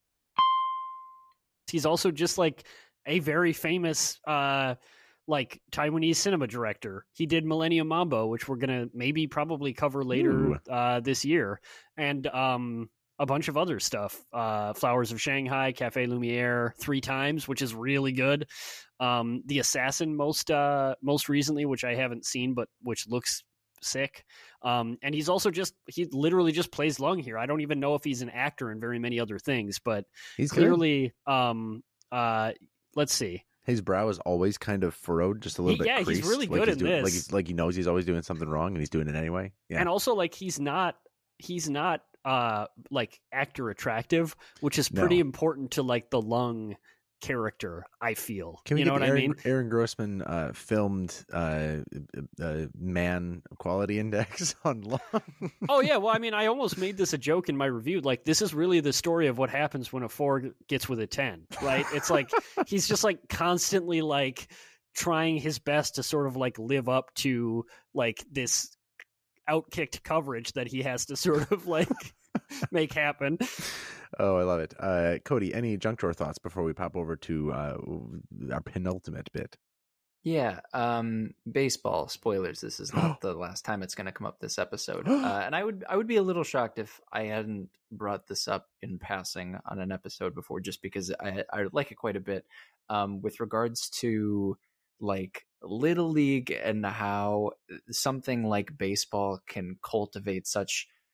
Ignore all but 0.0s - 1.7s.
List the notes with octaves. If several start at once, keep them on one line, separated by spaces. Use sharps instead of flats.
C6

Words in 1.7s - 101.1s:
He's also just like a very famous, uh, like Taiwanese cinema director. He did Millennium Mambo, which we're gonna maybe probably cover later uh, this year, and um, a bunch of other stuff. Uh, Flowers of Shanghai, Cafe Lumiere, three times, which is really good. Um, the Assassin, most uh, most recently, which I haven't seen, but which looks sick. Um, and he's also just he literally just plays Lung here. I don't even know if he's an actor in very many other things, but he's clearly, um, uh, let's see. His brow is always kind of furrowed just a little bit yeah, he's creased, really like good he's in doing, like this. he's like he knows he's always doing something wrong and he's doing it anyway yeah And also, like he's not he's not uh like actor attractive, which is pretty No. important to like the Lung character. I feel. Can we you get know what Aaron, I mean? Aaron Grossman uh, filmed uh, uh, man quality index on Lung. oh yeah, well, I mean, I almost made this a joke in my review. Like, this is really the story of what happens when a four gets with a ten, right? It's like he's just like constantly like trying his best to sort of like live up to like this outkicked coverage that he has to sort of like make happen. oh, I love it. Uh, Cody, any junk drawer thoughts before we pop over to uh, our penultimate bit? Yeah, um, baseball spoilers. This is not the last time it's going to come up this episode, uh, and I would I would be a little shocked if I hadn't brought this up in passing on an episode before, just because I I like it quite a bit. Um, with regards to like little league and how something like baseball can cultivate such